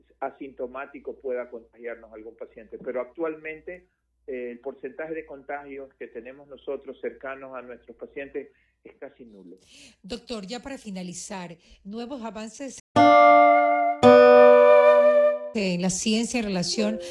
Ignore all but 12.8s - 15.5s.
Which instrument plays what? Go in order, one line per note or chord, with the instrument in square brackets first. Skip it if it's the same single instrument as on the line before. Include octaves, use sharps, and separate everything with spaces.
[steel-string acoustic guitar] D4 [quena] F5
[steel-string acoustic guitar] B3 [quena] D5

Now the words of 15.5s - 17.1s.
en la ciencia en relación